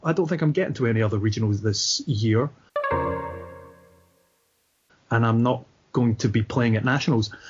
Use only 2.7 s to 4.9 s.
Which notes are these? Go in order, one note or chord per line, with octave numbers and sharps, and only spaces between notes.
D5
C#5
F2 C#3 F3 A#4 C5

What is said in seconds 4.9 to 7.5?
and I'm not going to be playing at nationals.